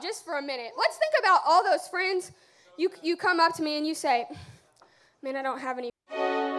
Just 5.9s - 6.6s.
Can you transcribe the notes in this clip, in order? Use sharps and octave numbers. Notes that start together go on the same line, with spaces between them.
C#4 F#4 A4 D#5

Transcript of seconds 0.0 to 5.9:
just for a minute. Let's think about all those friends. You you come up to me and you say, "Man, I don't have any